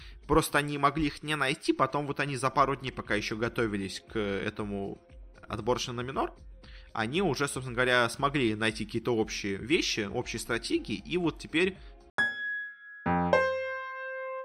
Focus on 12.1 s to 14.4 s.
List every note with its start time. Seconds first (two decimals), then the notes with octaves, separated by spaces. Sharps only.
12.18 G#6
13.06 F2
13.33 C5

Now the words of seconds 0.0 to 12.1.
Просто они могли их не найти, потом вот они за пару дней, пока еще готовились к этому отборочному на минор, они уже, собственно говоря, смогли найти какие-то общие вещи, общие стратегии, и вот теперь